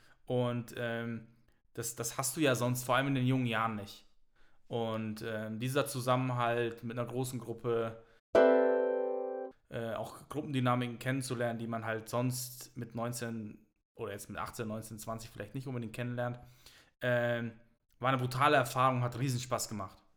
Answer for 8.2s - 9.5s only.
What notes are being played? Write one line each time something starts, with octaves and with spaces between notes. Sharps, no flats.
C4 G4 A4 B4 D5 E5